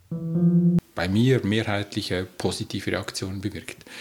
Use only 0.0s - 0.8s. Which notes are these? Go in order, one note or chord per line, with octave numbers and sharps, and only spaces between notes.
E3
F3